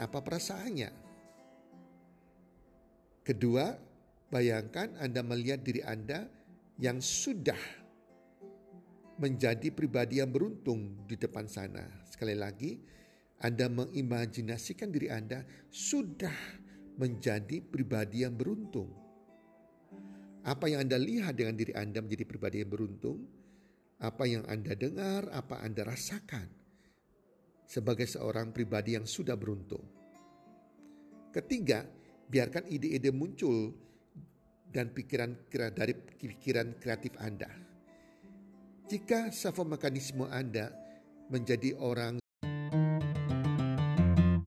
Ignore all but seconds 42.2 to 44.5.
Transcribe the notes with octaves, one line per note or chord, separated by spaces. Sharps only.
D3 D4
D#3 D#4
D3 D4
D3 D4
C3 C4
D3 D4
C3 C4
D3 D4
F2 F3
F2 F3